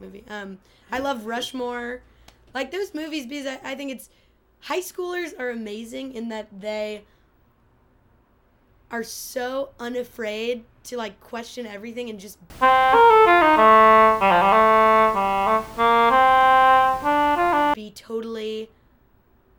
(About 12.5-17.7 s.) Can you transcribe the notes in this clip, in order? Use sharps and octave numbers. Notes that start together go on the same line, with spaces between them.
C4
A#4
A4
F4
D#4
A3
G3
F3
G3
A3
G3
A3
A#3
C4
D4
F4
D4